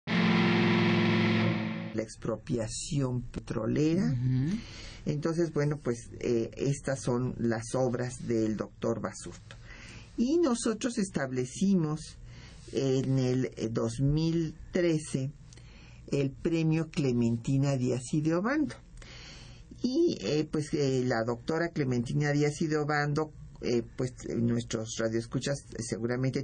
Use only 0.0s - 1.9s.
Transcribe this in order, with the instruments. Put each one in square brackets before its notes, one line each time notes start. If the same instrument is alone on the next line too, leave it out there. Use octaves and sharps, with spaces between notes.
[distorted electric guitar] A2 F3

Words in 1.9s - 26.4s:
la expropiación petrolera. Entonces, bueno, pues eh, estas son las obras del doctor Basurto. Y nosotros establecimos en el 2013 eh, el premio Clementina Díaz y de Obando. Y eh, pues eh, la doctora Clementina Díaz y de Obando, pues nuestros radioescuchas seguramente